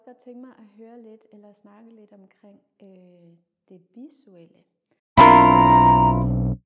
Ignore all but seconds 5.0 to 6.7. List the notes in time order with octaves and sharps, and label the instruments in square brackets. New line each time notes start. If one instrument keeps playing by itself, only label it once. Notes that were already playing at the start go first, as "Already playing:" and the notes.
[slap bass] B1 C4 D4 [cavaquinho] E4 F4 A#4 [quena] A#5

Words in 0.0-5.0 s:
godt tænke mig at høre lidt, eller snakke lidt omkring øh, det visuelle.